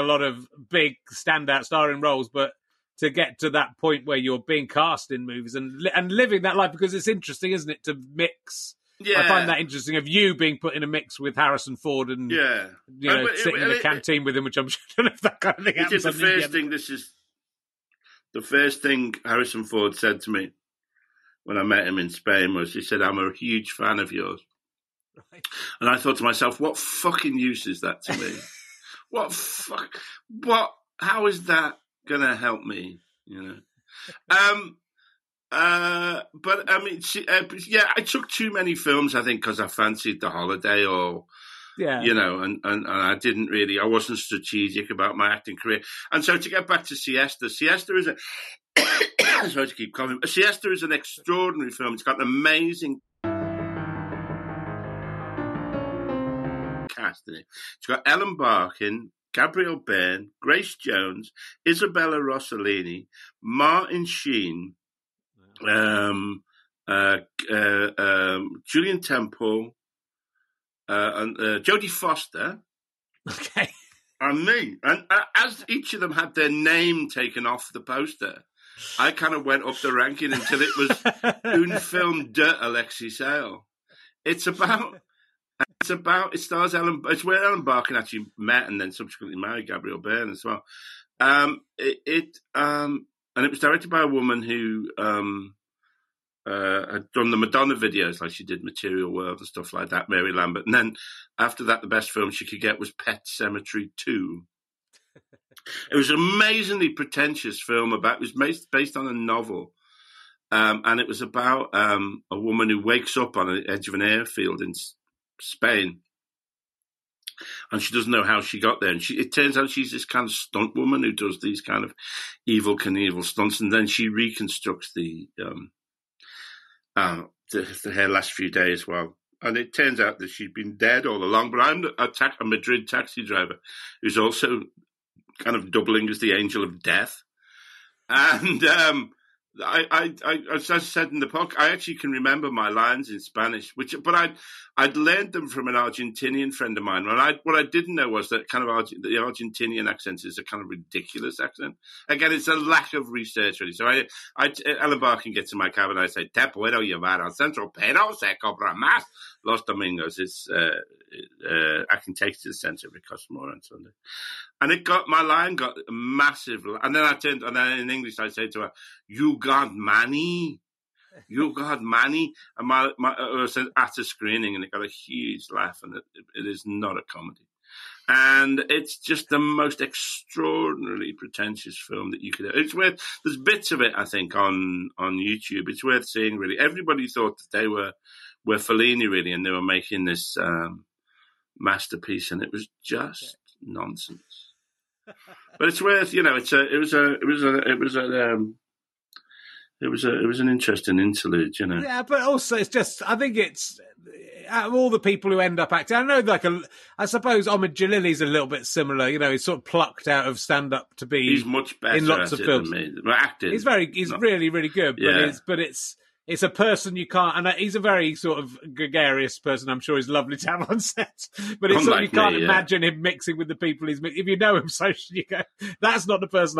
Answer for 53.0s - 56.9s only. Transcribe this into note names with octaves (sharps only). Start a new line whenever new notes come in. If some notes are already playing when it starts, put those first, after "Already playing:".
G2 E4
A1
A1
D#3
G2
A1
A1
D#3
G#2
G#1
G#1
D#3
A#2 D4
A#1
A#1 C#4
F3
C3 C4
C#2
C#2
D#3